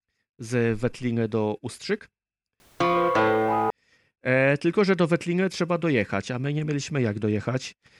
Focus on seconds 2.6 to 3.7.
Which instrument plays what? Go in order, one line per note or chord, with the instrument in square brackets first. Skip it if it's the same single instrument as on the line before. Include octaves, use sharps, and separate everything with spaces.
[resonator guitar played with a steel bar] F3 [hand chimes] B5 C#6
[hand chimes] B4 C5
[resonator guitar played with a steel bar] A2 [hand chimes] A4 C#5
[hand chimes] G#5 B5 D#6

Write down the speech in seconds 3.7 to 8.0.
E, tylko, że do Wetliny trzeba dojechać, a my nie mieliśmy jak dojechać,